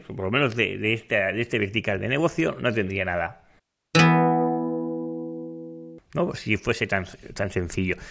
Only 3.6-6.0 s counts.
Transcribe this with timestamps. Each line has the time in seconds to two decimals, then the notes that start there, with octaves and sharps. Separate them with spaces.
3.95 E3 B3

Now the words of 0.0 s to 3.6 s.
Por lo menos de, de, este, vertical de negocio no tendría nada.